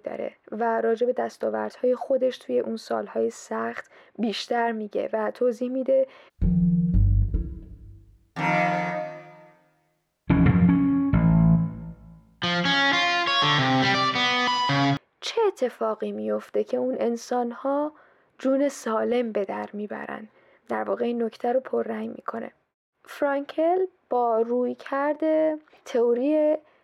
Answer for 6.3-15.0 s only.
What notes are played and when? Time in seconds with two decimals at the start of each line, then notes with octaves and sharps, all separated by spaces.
6.42 D#3 F3
6.94 G1
7.34 E4
8.36 F2 D#3
10.29 F1 D#2 E3 C#4
10.49 F#2 F3
10.69 C#4
11.13 A1
12.43 F3
12.65 C#4
12.93 F4
13.27 C#5
13.42 D3
13.58 C3
13.82 G3
13.95 D5
14.15 B3
14.48 B5
14.69 C#3